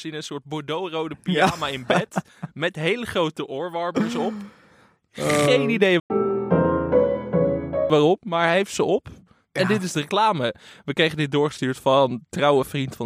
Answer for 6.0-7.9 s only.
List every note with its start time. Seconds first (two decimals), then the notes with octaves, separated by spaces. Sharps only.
6.10 E1 G4 A4
6.51 E2 C#3 E3 A#4 C5
6.92 E1 B4 C#5
7.33 E2 C#3 E3 B4 C#5
7.73 C#5 D#5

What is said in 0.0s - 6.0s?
in een soort bordeaux-rode pyjama in bed. Met hele grote oorwarmers op. Geen idee